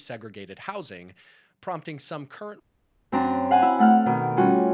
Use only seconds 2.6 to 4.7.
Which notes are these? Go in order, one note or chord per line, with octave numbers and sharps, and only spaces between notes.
F#2 C4 D4 A#5
F5 F#5 G#5
E4
A3 F#5 F6
B2 D#3
G3 C#4 F4 F#4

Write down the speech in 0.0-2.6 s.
segregated housing, prompting some current